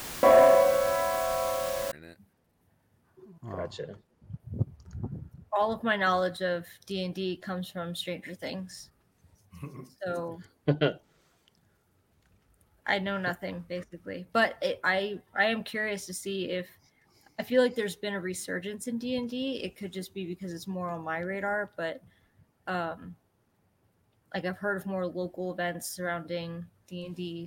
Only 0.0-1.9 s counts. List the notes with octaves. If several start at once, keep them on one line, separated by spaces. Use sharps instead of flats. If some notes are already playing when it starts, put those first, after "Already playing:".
C5 C#5 E5 F#5 B5